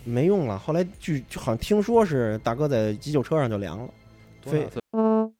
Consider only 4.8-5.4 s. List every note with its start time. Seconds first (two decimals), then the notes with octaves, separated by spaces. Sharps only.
4.94 A3